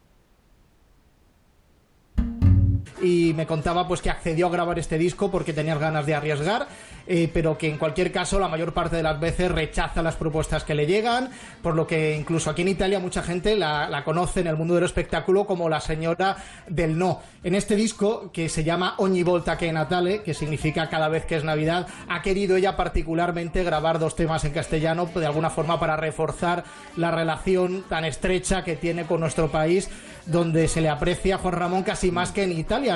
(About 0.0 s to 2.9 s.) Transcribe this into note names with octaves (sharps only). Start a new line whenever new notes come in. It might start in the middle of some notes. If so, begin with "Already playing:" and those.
A#3
A1 F#2